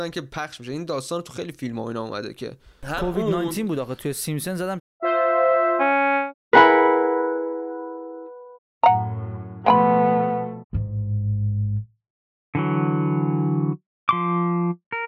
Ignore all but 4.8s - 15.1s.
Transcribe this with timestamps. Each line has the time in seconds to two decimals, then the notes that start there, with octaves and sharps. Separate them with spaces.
5.02 F4 C5 E5
5.80 C#4
6.53 E4 G#4 A#4 B4 F#5 B5
8.83 F#2 A2 F#5 A#5
9.66 B2 F3 G#3 A3 B3 G5 B5
10.73 A1 G#2
12.55 D3 E3 F#3
14.09 F3 C6 D6
14.92 A#4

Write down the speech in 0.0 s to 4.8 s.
بودن که پخش میشه این داستان تو خیلی فیلم ها اینا اومده که. کووید اون- 19 بود آخه توی سیمپسون زدم